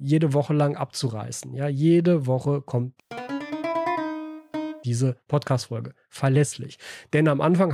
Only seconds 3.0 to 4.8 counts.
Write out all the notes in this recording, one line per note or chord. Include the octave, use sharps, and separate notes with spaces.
A#3
B3
C#4
D4
D#4
E4
E4
F4
D#4
D#4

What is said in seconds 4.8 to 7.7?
diese Podcast-Folge verlässlich. Denn am Anfang